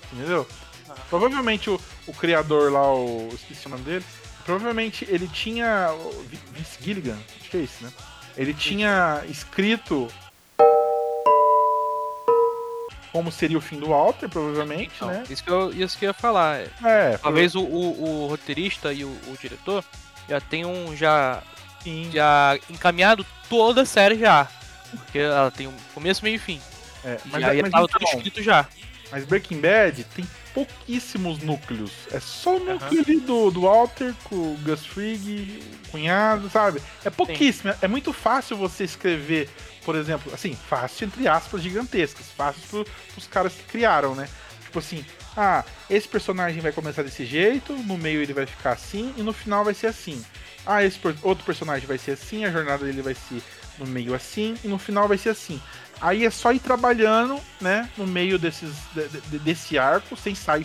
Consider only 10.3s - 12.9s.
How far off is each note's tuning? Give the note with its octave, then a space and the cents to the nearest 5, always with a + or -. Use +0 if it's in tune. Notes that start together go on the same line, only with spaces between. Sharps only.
A#4 +20 D5 +35 G5 +0
A4 +0 D5 +15 B5 +10
A#4 +0 B5 +0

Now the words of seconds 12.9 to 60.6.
como seria o fim do Walter, provavelmente, Então, né? isso, que eu, isso que eu ia falar. é, É, Talvez o, o, o roteirista e o, o diretor já tenham já, sim. já encaminhado toda a série já. Porque ela tem um começo, meio e fim. É, E mas, aí mas tava tudo então, escrito já. Mas Breaking Bad tem pouquíssimos núcleos. É só o núcleo ali do, do Walter com o Gus Fring, o cunhado, sabe? É pouquíssimo. É, é muito fácil você escrever, por exemplo, assim, fácil entre aspas gigantescas, fácil pro, pros caras que criaram, né? Tipo assim, ah, esse personagem vai começar desse jeito, no meio ele vai ficar assim e no final vai ser assim. Ah, esse outro personagem vai ser assim, a jornada dele vai ser no meio assim e no final vai ser assim. Aí é só ir trabalhando, né, no meio desses, de- de- desse arco, sem sair